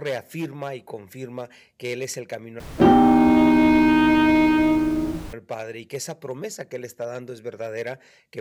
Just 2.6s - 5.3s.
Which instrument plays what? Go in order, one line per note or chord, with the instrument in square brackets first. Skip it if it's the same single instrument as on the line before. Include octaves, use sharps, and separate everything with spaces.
[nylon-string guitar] E2 G4 [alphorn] D#4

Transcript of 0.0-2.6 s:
reafirma y confirma que Él es el camino